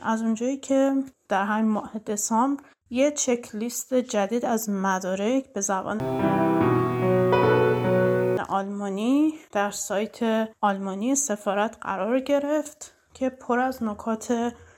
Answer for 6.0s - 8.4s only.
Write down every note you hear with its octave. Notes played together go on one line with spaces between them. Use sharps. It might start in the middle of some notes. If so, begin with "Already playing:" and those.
Already playing: C3 E3
E3 G3
B2
F#3
B4
B2 A4
F#3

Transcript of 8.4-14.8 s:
آلمانی در سایت آلمانی سفارت قرار گرفت که پر از نکات